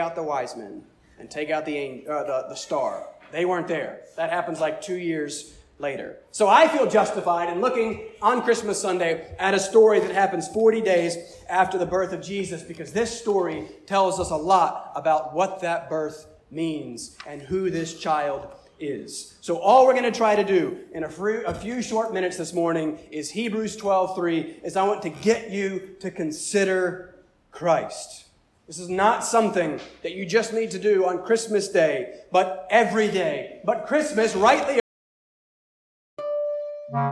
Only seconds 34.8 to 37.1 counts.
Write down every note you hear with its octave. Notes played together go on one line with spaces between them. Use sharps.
D5
C#3 A#3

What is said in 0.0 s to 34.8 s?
out the wise men and take out the, uh, the, the star. They weren't there. That happens like two years later. So I feel justified in looking on Christmas Sunday at a story that happens 40 days after the birth of Jesus because this story tells us a lot about what that birth means and who this child is. So all we're going to try to do in a few, a few short minutes this morning is Hebrews 12:3 is I want to get you to consider Christ. This is not something that you just need to do on Christmas Day, but every day. But Christmas, rightly